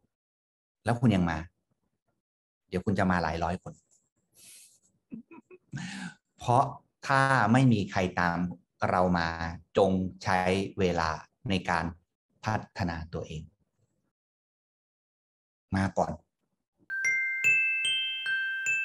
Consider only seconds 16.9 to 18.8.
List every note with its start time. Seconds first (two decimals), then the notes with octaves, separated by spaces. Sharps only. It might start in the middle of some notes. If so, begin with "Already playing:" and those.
Already playing: G6
17.05 C7
17.44 E7
17.85 G7
18.26 G6
18.66 E7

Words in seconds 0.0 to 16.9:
แล้วคุณยังมาเดี๋ยวคุณจะมาหลายร้อยคนเพราะถ้าไม่มีใครตามเรามาจงใช้เวลาในการพัฒนาตัวเองมาก่อน